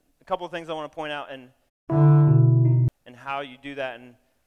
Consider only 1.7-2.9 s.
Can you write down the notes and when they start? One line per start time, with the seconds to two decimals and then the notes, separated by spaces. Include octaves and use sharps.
1.90 D3 E4
2.27 B2
2.65 D#4